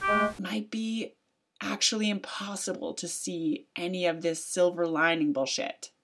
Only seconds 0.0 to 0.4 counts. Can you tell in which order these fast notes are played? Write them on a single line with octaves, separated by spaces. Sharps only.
G4 G#3 A3